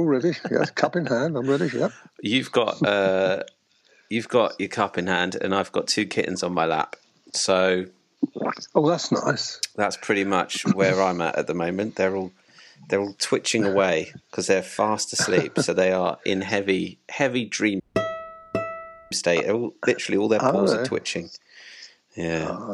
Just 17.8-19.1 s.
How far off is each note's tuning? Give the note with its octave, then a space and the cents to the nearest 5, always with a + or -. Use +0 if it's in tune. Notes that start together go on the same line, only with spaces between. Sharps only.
E5 -20
E5 -5